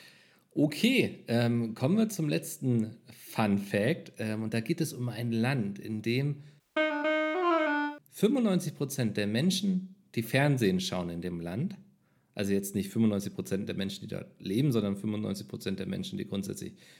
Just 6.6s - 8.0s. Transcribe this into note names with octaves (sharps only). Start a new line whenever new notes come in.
D#4
D4
D#4
F#4
F4
E4
D#4
D4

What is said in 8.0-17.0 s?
95% der Menschen, die Fernsehen schauen in dem Land, also jetzt nicht 95% der Menschen, die dort leben, sondern 95% der Menschen, die grundsätzlich